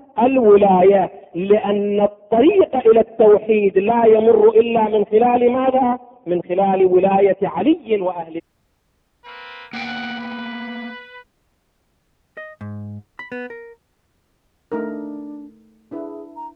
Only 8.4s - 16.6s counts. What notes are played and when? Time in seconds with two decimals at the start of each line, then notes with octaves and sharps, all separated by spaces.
9.24 A#3 C4 B4
9.73 A#3 B3 F#5 G5
10.19 B4
12.37 D#5
12.61 G#2
13.19 B5
13.32 B3
13.50 A#4
14.72 A3 D4 D#4 A#4
15.91 D4 E4 G#4 B4
16.36 A#5